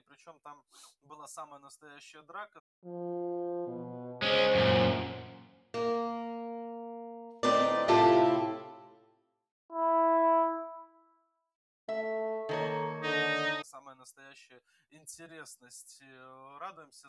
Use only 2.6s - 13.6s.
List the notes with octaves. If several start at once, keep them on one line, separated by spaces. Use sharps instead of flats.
F3
B2
G#3 C#4 C5
F#2 A#2
A#3
D2 A2 C4 D#4 B4 D5
A2 C3 E4 F4 G4 A4
E4
A3 E5
D#3 A#3 A4 C#5
D3 D#4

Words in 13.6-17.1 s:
самая настоящая интересность. Радуемся